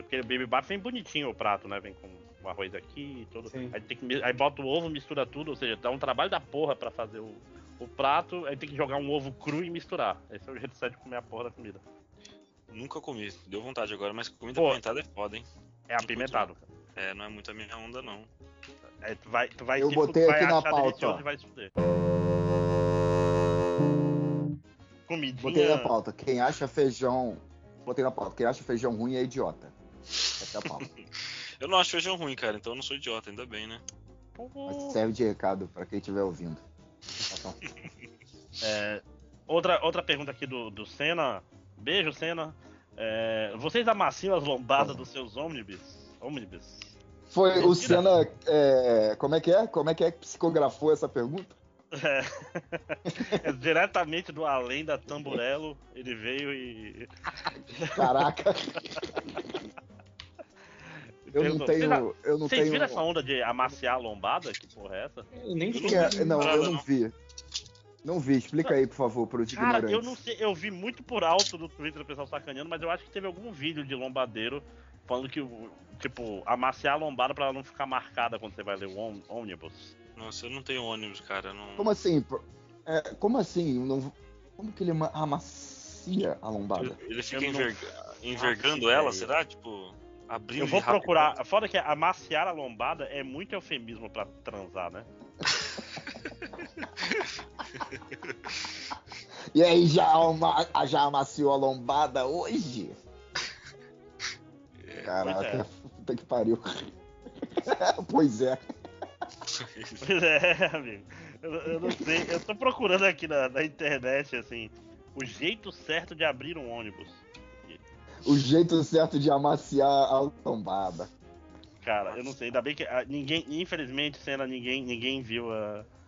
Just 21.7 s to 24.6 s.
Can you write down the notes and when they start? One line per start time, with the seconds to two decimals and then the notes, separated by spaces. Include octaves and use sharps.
21.77 G#1 F2 F3 F#3 C5
23.78 C#3 E3 D4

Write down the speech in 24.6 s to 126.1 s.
Botei Comidinha. na pauta. Quem acha feijão. Botei na pauta. Quem acha feijão ruim é idiota. Essa é a pauta. Eu não acho feijão ruim, cara, então eu não sou idiota, ainda bem, né? Mas serve de recado pra quem estiver ouvindo. É, outra, outra pergunta aqui do, do Senna. Beijo, Senna. É, vocês amaciam as lombadas dos seus ônibus? Ônibus? Foi o Mentira. Senna. é, como é que é? Como é que é que psicografou essa pergunta? É. É diretamente do além da Tamburello, ele veio e. Caraca. Eu não perguntou, "Vocês a- tenho. Eu não Vocês tenho. viram essa onda de amaciar a lombada? Que porra é essa? Eu nem Que é- Não, eu não vi. Não vi. Explica aí, por favor, para os Cara, ignorantes. eu não sei, eu vi muito por alto do Twitter do pessoal sacaneando, mas eu acho que teve algum vídeo de lombadeiro falando que, o- tipo, amaciar a lombada pra ela não ficar marcada quando você vai ler o ônibus. Nossa, eu não tenho ônibus, cara. Não... Como assim? É, como assim? Não- Como que ele ama- amacia a lombada? Ele fica Eu não enverga- envergando faço ela, será? Tipo, abrindo Eu vou rápido. procurar. Foda que amaciar a lombada é muito eufemismo pra transar, né? E aí, já, ama- já amaciou a lombada hoje? Caraca, puta que pariu. pois é. Pois é, amigo. Eu, eu não sei, eu tô procurando aqui na, na internet, assim, o jeito certo de abrir um ônibus. O jeito certo de amaciar a lombada. Cara, eu não sei, ainda bem que ah, ninguém, infelizmente, cena, ninguém, ninguém viu a.